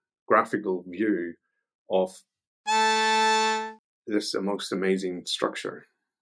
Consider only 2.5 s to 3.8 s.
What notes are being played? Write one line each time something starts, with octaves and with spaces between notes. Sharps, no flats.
A3 A5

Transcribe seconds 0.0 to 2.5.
graphical view of